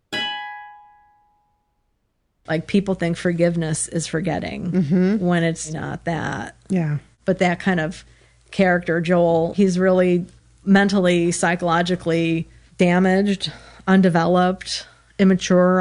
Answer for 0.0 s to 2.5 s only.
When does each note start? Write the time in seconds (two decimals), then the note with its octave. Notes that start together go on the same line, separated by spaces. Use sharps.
0.13 G#5 B5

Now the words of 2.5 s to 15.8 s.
Like people think forgiveness is forgetting mm-hmm. when it's not that. Yeah. but that kind of character joel he's really mentally psychologically damaged undeveloped immature.